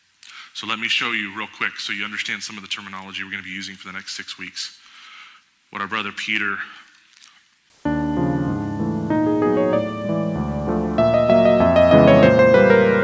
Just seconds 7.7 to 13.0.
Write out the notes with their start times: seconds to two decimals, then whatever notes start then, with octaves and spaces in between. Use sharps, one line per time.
7.85 D#2 D4
8.17 C#3 F3
8.48 G#2
8.79 E3 A3
9.10 A#2 D#4
9.26 G#4
9.42 F#3 B3 G#4
9.57 C#5
9.73 A2 D5
10.05 E3 G#3
10.35 D2
10.67 D3 F3 A3
10.98 A#2 E5
11.14 D#5
11.29 F#3 A#3 E5
11.45 D#5
11.60 F2 E5
11.76 D#5
11.91 C#3 E3 G#3 B3 D#5
12.07 C#5
12.23 A#2 C5
12.39 C5
12.54 G3 A#3 B4
12.70 A#4